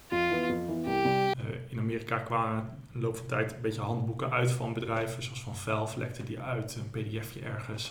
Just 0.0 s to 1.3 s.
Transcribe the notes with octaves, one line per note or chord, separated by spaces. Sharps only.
F2 F4
E3 B3
F2
E3 B3
C2 G4
C3 G3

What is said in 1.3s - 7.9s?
Eh, in Amerika kwamen in de loop van de tijd een beetje handboeken uit van bedrijven, zoals van Valve lekte die uit, een pdfje ergens.